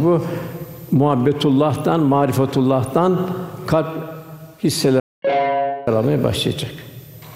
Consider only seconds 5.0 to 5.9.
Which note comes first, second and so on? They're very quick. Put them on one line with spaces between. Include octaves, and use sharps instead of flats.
C#5 G#4 F5